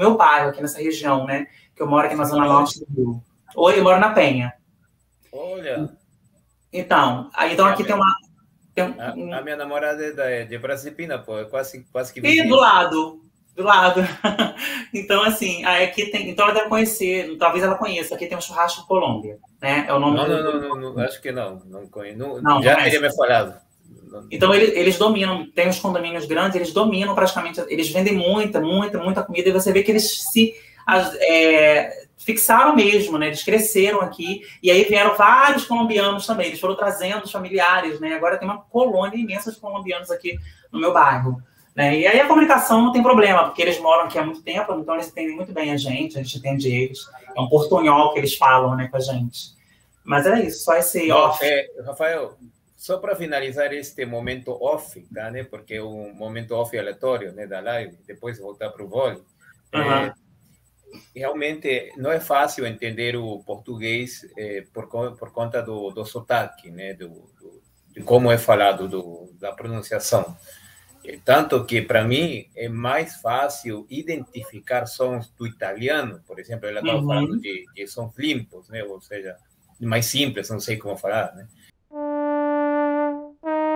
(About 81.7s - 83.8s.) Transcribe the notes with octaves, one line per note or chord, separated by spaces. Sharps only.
D4
D#4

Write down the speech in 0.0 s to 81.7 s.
meu bairro, aqui nessa região, né? Que eu moro aqui na Zona Norte do Rio. Oi, eu moro na Penha. Olha. Então, aí, então aqui tem uma. Tem um... a, a, minha namorada é, é de Brasipina, pô, é quase, quase que. E do lado, do lado. então, assim, aqui tem. Então ela deve conhecer, talvez ela conheça. Aqui tem um churrasco Colômbia, né? É o nome não, do... não, não, não, não, acho que não. Não conheço. Não, não já teria me falado. Então eles, eles dominam, tem os condomínios grandes, eles dominam praticamente, eles vendem muita, muita, muita comida e você vê que eles se é, fixaram mesmo, né? Eles cresceram aqui e aí vieram vários colombianos também. Eles foram trazendo os familiares, né? Agora tem uma colônia imensa de colombianos aqui no meu bairro. Né? E aí a comunicação não tem problema, porque eles moram aqui há muito tempo, então eles entendem muito bem a gente, a gente entende eles. É um portunhol que eles falam né, com a gente. Mas é isso, só esse off. É, Rafael, só para finalizar este momento off, tá, né? Porque é um momento off aleatório né, da live, depois voltar para o vôlei. Uhum. É, realmente não é fácil entender o português é, por, por conta do, do sotaque, né? Do, do, de como é falado, do, da pronunciação. Tanto que, para mim, é mais fácil identificar sons do italiano, por exemplo, ela estava uhum. falando de, de sons limpos, né? ou seja, mais simples, não sei como falar, né?